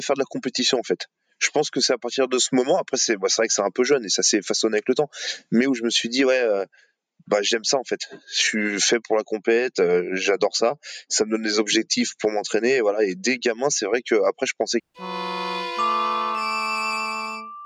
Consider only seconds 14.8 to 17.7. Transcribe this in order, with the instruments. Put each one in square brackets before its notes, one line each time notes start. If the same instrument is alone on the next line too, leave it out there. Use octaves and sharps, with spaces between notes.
[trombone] F#3 [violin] F4 B4
[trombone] A3 [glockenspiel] D6 F7
[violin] D7 E7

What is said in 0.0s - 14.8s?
à faire de la compétition en fait. Je pense que c'est à partir de ce moment. Après c'est bah, vrai que c'est un peu jeune et ça s'est façonné avec le temps. Mais où je me suis dit ouais. euh, bah j'aime ça en fait. Je suis fait pour la compète, euh, j'adore ça. Ça me donne des objectifs pour m'entraîner, et voilà. Et dès gamin, c'est vrai que après je pensais